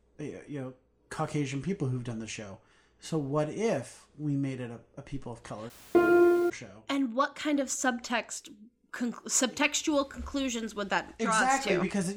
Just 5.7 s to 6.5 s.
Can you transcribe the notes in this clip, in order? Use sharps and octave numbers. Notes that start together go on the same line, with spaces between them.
F4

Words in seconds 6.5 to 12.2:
show? And what kind of subtext, con- subtextual conclusions would that draw Exactly, us to? because